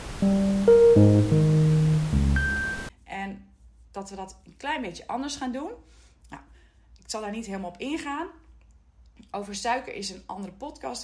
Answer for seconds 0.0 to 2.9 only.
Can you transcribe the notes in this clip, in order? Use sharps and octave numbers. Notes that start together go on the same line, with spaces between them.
G3
A#4
G#2
D#3
C#2
G6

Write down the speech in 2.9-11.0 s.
En dat we dat een klein beetje anders gaan doen. Nou, ik zal daar niet helemaal op ingaan. Over suiker is een andere podcast.